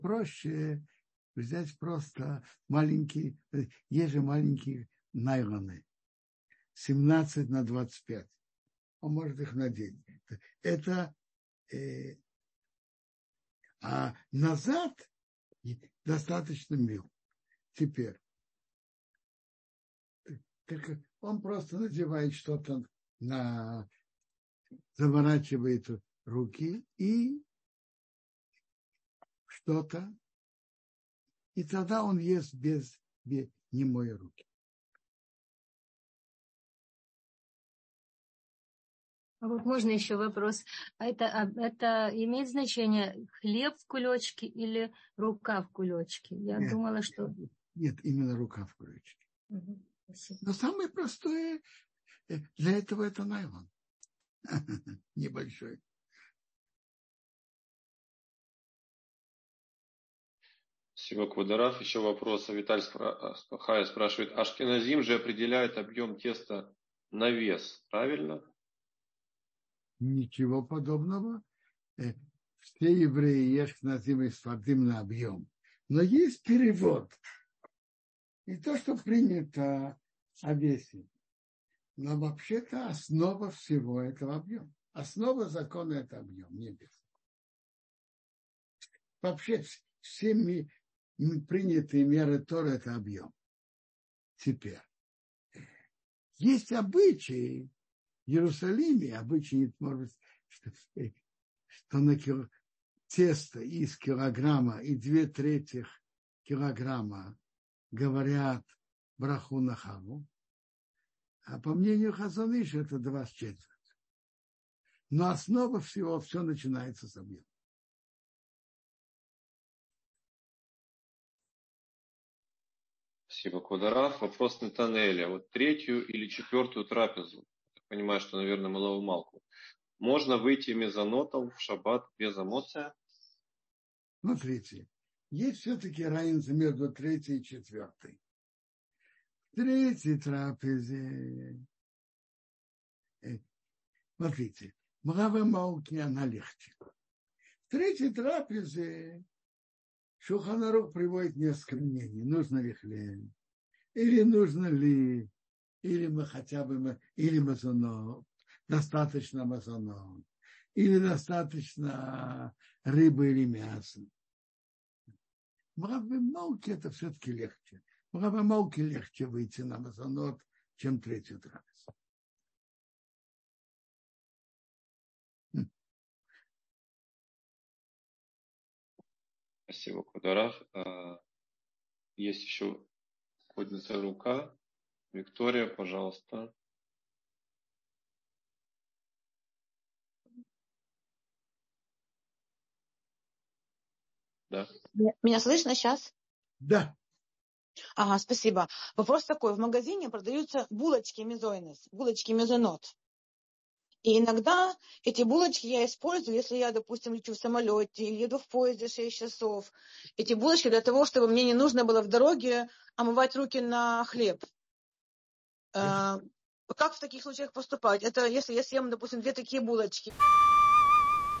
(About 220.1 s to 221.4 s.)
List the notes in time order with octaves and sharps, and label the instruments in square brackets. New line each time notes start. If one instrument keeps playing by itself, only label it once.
[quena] D6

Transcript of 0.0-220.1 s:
проще взять просто маленькие, э, есть же маленькие найлоны, 17 на 25. Он может их надеть. Это э, а назад достаточно мил. Теперь. Так он просто надевает что-то на, заворачивает руки и что-то, и тогда он ест без, без не моя руки. А вот можно еще вопрос. А это, а это имеет значение хлеб в кулечке или рука в кулечке? Я нет, думала, что... Нет, именно рука в кулечке. Угу, Но самое простое для этого это найлон. Небольшой. Спасибо, Квадорав. Еще вопрос. Виталь Хая спрашивает. Ашкеназим же определяет объем теста на вес, правильно? Ничего подобного. Э, все евреи Ешкназим и Сфардим на объем. Но есть перевод. И то, что принято о весе. Но вообще-то основа всего этого объем. Основа закона это объем, не вес. Вообще все ми, принятые меры Тора это объем. Теперь. Есть обычаи в Иерусалиме, обычаи, может быть, что, что на, кило, теста из килограмма и две трети килограмма говорят браху на хаву, а по мнению Хазаныша это два с четверть. Но основа всего, все начинается с объема. Спасибо, Квадараф. Вопрос Натанеля. Вот третью или четвертую трапезу, я понимаю, что, наверное, малого малку, можно выйти мезонотом в шаббат без эмоция? Смотрите, есть все-таки разница между третьей и четвертой. Третьей трапезе, э, смотрите, Мгава Мауки, она легче. В третьей трапезе Шуханарух приводит несколько мнений. Нужно ли хлеб? Или нужно ли, или мы хотя бы, или мазонот, достаточно мазонот, или достаточно рыбы или мяса. В Малке это все-таки легче. В Малке легче выйти на мазонот, чем третью трапезу. Спасибо, Кударах. А, есть еще поднятая рука. Виктория, пожалуйста. Да. Меня слышно сейчас? Да. Ага, спасибо. Вопрос такой. В магазине продаются булочки мезойнес, булочки мезонот. И иногда эти булочки я использую, если я, допустим, лечу в самолете или еду в поезде 6 часов. Эти булочки для того, чтобы мне не нужно было в дороге омывать руки на хлеб. Э, как в таких случаях поступать? Это если я съем, допустим, две такие булочки,